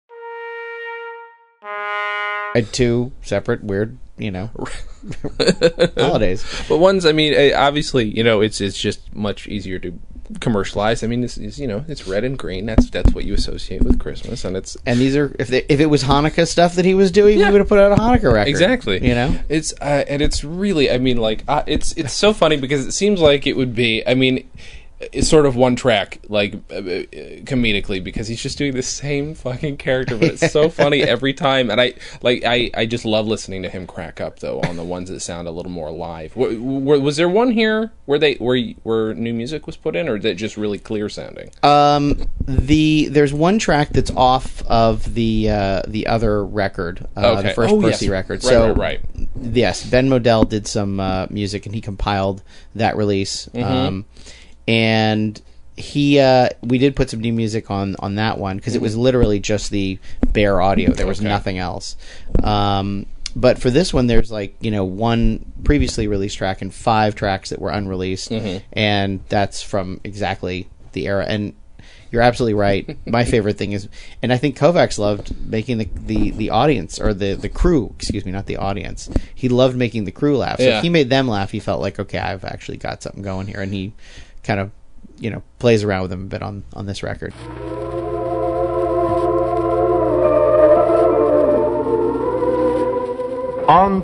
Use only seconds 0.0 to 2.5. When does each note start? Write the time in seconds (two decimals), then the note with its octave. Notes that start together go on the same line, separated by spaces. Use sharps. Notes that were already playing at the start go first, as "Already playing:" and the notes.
0.11 A#4
1.64 G#3